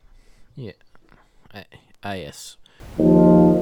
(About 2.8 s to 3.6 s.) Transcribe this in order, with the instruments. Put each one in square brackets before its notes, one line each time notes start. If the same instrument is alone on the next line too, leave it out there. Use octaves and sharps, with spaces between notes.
[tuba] D#2 [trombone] F3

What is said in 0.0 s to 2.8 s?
Yeah. I, I yes.